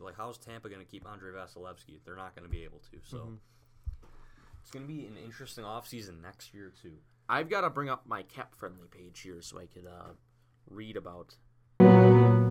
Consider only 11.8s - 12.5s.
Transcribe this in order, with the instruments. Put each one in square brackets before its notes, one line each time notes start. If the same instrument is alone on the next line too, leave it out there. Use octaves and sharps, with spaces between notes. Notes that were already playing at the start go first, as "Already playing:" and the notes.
Already playing: [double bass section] A#2 F#3 B3